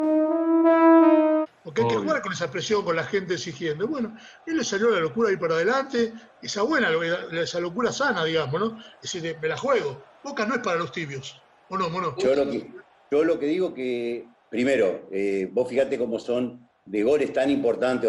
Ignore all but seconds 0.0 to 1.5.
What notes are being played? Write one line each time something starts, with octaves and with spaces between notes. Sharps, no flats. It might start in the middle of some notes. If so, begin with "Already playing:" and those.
Already playing: D#4
E4
E4
D#4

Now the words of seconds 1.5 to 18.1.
Porque hay que jugar con esa presión, con la gente exigiendo. Bueno, él le salió la locura ahí para adelante, esa buena, lo- esa locura sana, digamos, ¿no? Es decir, de- me la juego. Boca no es para los tibios. ¿O no, mono? Yo lo que, yo lo que digo que, primero, eh, vos fíjate cómo son de goles tan importantes